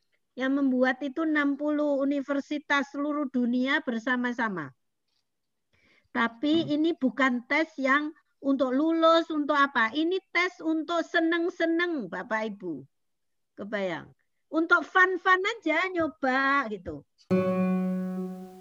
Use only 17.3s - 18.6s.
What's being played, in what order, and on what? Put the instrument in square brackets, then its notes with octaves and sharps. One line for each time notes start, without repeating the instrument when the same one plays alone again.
[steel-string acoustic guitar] F#3